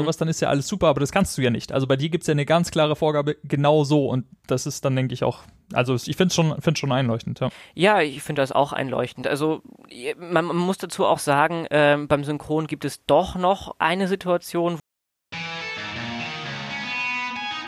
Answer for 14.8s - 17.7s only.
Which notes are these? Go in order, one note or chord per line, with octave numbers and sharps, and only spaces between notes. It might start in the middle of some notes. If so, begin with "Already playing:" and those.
E3
A4
G#2
A#2
D#3
C#2
C#4
B3
G#5
D#4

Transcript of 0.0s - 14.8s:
sowas, dann ist ja alles super, aber das kannst du ja nicht. Also bei dir gibt's ja eine ganz klare Vorgabe, genau so und das ist dann, denke ich, auch also ich finde es schon, find's schon einleuchtend, ja. Ja, ich finde das auch einleuchtend. Also man, man muss dazu auch sagen, äh, beim Synchron gibt es doch noch eine Situation,